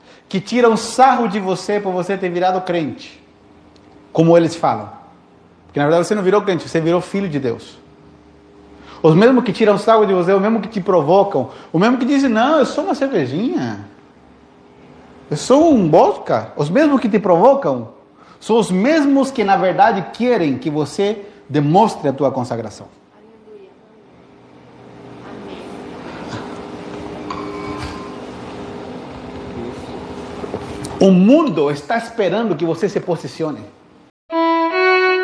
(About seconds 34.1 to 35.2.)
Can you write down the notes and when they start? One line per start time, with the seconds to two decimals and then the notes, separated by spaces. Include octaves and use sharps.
34.32 E4
34.73 F#4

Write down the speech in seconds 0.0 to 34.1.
que tiram sarro de você por você ter virado crente, como eles falam. Porque na verdade você não virou crente, você virou filho de Deus. Os mesmos que tiram sarro de você, os mesmos que te provocam, os mesmos que dizem, não, eu sou uma cervejinha. Eu sou um vodka. Os mesmos que te provocam são os mesmos que na verdade querem que você demonstre a tua consagração. O mundo está esperando que você se posicione.